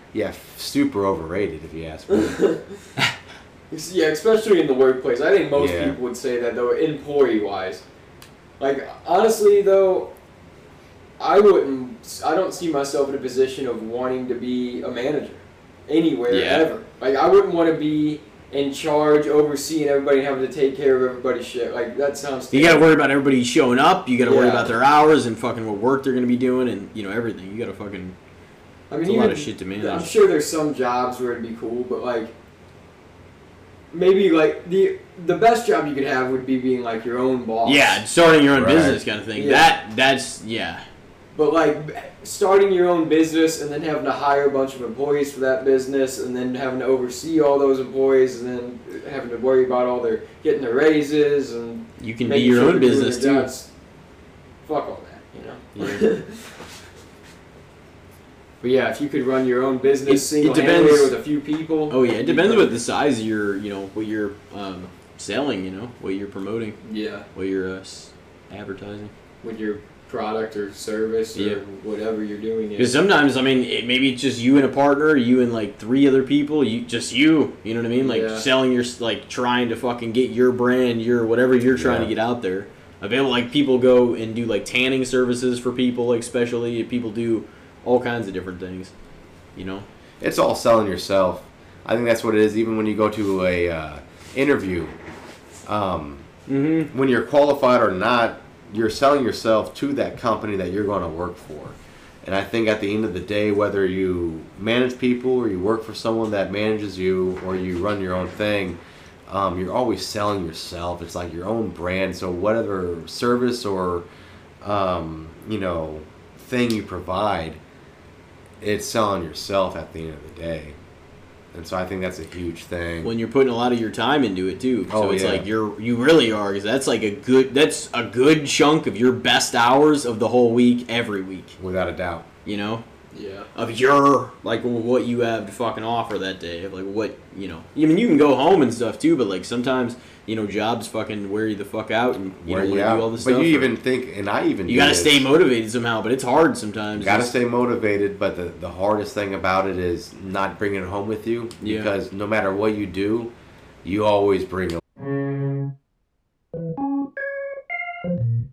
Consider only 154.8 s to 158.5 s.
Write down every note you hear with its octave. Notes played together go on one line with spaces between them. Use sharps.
C#3
E3
C#4
C#5
F5
F3
A#2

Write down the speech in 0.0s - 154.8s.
Yeah, f- super overrated if you ask me. Yeah, especially in the workplace. I think most Yeah. people would say that though, employee wise. Like honestly though, I wouldn't. I don't see myself in a position of wanting to be a manager anywhere Yeah. ever. Like I wouldn't want to be in charge, overseeing everybody, having to take care of everybody's shit. Like that sounds. You got to worry about everybody showing up. You got to worry about their hours and fucking what work they're gonna be doing and you know everything. You got to fucking. I mean, It's a even, lot of shit to manage. I'm sure there's some jobs where it'd be cool, but like maybe like the the best job you could have would be being like your own boss. Yeah, starting your own Right. business kind of thing. Yeah. That that's yeah. But like starting your own business and then having to hire a bunch of employees for that business and then having to oversee all those employees and then having to worry about all their getting their raises and You can be your sure own business too. jobs. Fuck all that, you know. Yeah. but yeah, if you could run your own business It- it depends- with a few people. Oh yeah, it depends what the size of your you know what you're um, selling. You know what you're promoting, yeah. what you're uh, advertising. with your product or service or Yeah. whatever you're doing. Because sometimes, I mean, it, maybe it's just you and a partner, you and like three other people, you just you. You know what I mean? Like Yeah. selling your like trying to fucking get your brand, your whatever you're trying to get out there. Available like people go and do like tanning services for people, like especially people do all kinds of different things. You know? it's all selling yourself. I think that's what it is. Even when you go to a uh, interview, um, Mm-hmm. when you're qualified or not, you're selling yourself to that company that you're going to work for. And I think at the end of the day, whether you manage people or you work for someone that manages you or you run your own thing, um, you're always selling yourself. It's like your own brand. So whatever service or um, you know thing you provide, it's selling yourself at the end of the day. And so I think that's a huge thing. When you're putting a lot of your time into it too, so Oh, it's yeah. like you're you really are because that's like a good that's a good chunk of your best hours of the whole week every week. without a doubt. You know, yeah. of your like what you have to fucking offer that day of like what you know i mean you can go home and stuff too but like sometimes you know jobs fucking wear you the fuck out and you Where know you do all this stuff. but stuff you even think, and I even you gotta this. stay motivated somehow but it's hard sometimes Got to Just- stay motivated, but the, the hardest thing about it is not bringing it home with you. Yeah. Because no matter what you do, you always bring a